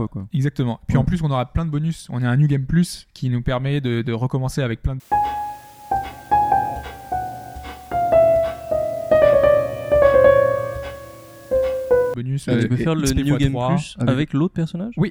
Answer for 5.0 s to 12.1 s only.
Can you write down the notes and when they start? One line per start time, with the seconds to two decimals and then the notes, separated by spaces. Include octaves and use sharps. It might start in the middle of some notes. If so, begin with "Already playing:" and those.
5.12 G#5
5.91 G5
6.31 G#5
6.52 G5
7.12 F#5
7.91 F5
8.12 E5
8.71 D#5
9.11 D#5
9.22 D5
9.33 C#5
9.43 D5
9.92 D5
10.02 C#5
10.14 C5
10.24 C#5
11.51 C5
11.91 B4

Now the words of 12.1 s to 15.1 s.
bonus. Euh, tu peux faire le XP New Game x3. Plus avec- avec l'autre personnage